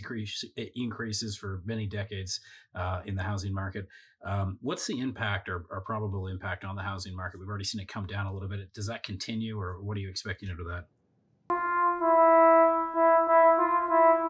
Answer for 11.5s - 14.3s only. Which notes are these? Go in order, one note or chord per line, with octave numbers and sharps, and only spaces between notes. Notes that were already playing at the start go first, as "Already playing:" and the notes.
Already playing: F4
E4
E4
E4
F4
E4